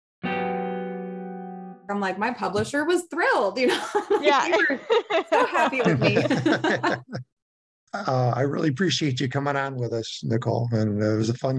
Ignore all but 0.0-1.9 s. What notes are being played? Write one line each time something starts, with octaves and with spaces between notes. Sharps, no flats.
F#3 B3 G4